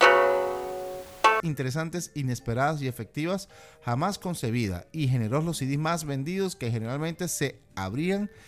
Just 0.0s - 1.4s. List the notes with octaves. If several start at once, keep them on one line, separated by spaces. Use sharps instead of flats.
C#3 F#3 B3
A3